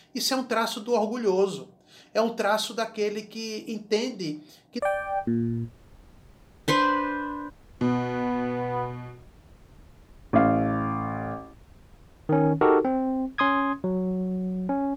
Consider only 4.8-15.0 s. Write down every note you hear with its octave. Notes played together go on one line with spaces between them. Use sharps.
D5 G5
A#2
D4 B4 C5
B2 B3
A1 F5
D#3 C#4
D#4 F#4 G4 A4 A#4
C4
C#4 C6 D#6 G#6
F#3
C#4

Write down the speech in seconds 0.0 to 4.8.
Isso é um traço do orgulhoso. É um traço daquele que entende que